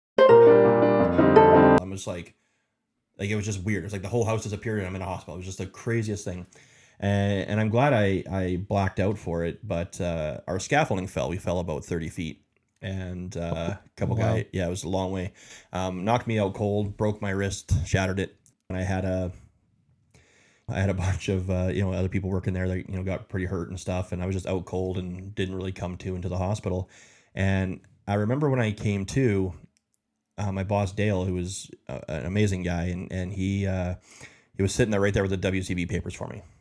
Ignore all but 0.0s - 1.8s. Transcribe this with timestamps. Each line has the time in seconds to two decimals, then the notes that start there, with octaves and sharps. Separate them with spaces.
0.18 C5
0.29 A#2 A#4
0.47 G3 D4
0.65 A#2
0.82 G3 D4
0.99 F2
1.18 D3 G3 C4 D#4
1.35 F2 A4
1.53 D3 G3 C4 D#4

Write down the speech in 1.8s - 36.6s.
I'm just like, like it was just weird. It's like the whole house disappeared and I'm in a hospital. It was just the craziest thing. And, and I'm glad I, I blacked out for it, but uh, our scaffolding fell. We fell about 30 feet. And uh, a couple wow. guys, yeah, it was a long way. Um, knocked me out cold, broke my wrist, shattered it. And I had a, I had a bunch of uh, you know other people working there that you know got pretty hurt and stuff, and I was just out cold and didn't really come to into the hospital. And I remember when I came to, uh, my boss Dale, who was uh, an amazing guy, and and he uh, he was sitting there right there with the WCB papers for me.